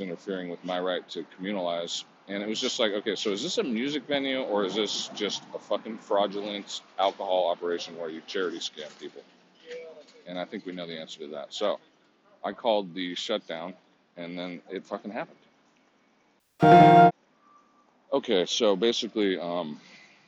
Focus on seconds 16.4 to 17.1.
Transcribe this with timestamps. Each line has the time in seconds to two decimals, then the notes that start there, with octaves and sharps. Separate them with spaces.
16.62 D#3 F5
16.71 F3
16.80 D#3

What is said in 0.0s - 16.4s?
interfering with my right to communalize. And it was just like, okay, so is this a music venue or is this just a fucking fraudulent alcohol operation where you charity scam people? And I think we know the answer to that. So I called the shutdown, and then it fucking happened.